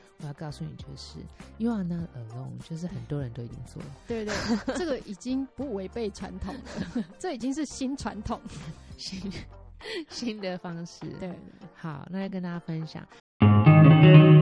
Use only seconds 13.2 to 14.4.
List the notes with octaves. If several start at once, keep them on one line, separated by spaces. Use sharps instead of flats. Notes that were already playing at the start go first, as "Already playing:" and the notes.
G#2
D#3
C#3
D#3
F#3
D#3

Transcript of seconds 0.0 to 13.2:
我要告诉你，就是 You are not alone，就是很多人都已经做了。对对，这个已经不违背传统了， 这已经是新传统，新。新的方式，对，好，那要跟大家分享。